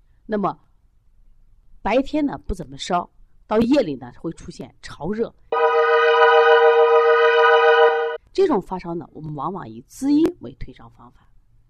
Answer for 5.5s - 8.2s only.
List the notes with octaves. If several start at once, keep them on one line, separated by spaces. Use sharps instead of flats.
A#4 D#5 G5 B5 D#6 F#6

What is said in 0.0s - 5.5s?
那么白天呢不怎么烧，到夜里呢会出现潮热。